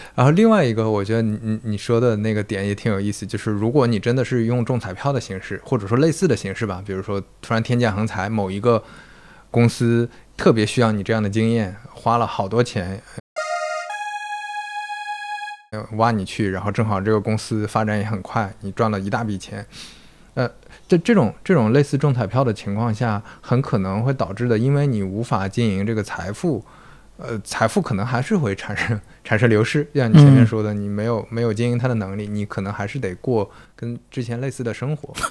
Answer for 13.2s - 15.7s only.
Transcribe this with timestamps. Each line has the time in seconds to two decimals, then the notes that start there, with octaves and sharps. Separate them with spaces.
13.36 D#5 F5
13.90 G#5